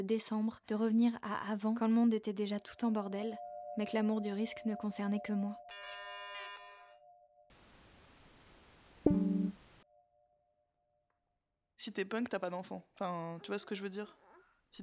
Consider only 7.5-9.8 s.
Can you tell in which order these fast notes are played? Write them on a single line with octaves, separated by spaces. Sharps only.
D4 F#3 G#3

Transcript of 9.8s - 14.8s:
Si t'es punk, t'as pas d'enfant. Enfin, tu vois ce que je veux dire? Si